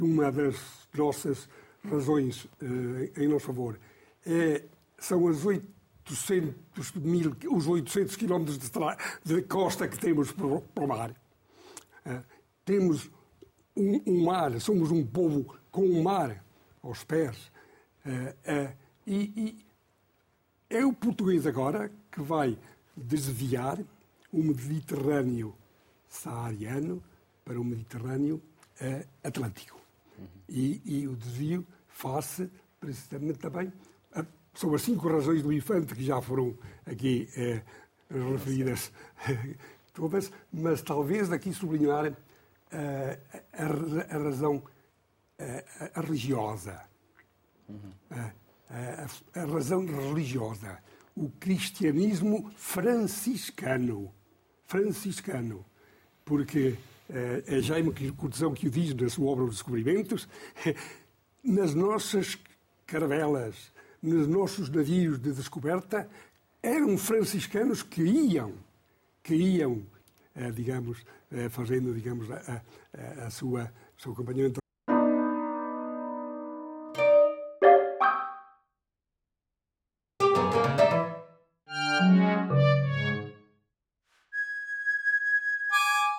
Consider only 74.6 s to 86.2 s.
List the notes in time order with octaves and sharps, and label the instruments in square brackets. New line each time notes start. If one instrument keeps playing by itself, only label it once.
[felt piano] B3 D4 D#4
[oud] D#4 D5
[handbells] G4 C#5 D5 F5
G5 C#6 D#6 E6 G6
[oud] G4
F#2 B3 G#4
D#2 A#3 D#4
C#3
D#4 D5 E5
E3
[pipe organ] D3 G5 F6
[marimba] F#3 [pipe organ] G#3 C#4 F#4
[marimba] C#3 [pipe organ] D5
[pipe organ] G#2 C#5
[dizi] G#6
[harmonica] G#5 D6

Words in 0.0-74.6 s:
uma das nossas razões em nosso favor é, são as oito 800 mil, os 800 quilómetros de, de, costa que temos para o mar. Uh, temos um, um, mar, somos um povo com um mar aos pés. Uh, uh, e, e, é o português agora que vai desviar o Mediterrâneo saariano para o Mediterrâneo uh, Atlântico. Uhum. E, e, o desvio face precisamente também a, sobre as cinco razões do infante que já foram aqui referidas todas, mas talvez aqui sublinhar a, a, razão a, religiosa. Uhum. a razão religiosa. O cristianismo franciscano. Franciscano porque é, Jaime Cortesão que o diz na sua obra Os Descobrimentos, nas nossas caravelas, nos nossos navios de descoberta, eram franciscanos que iam, que iam, digamos, é, fazendo, digamos, a, a, a sua, o seu acompanhamento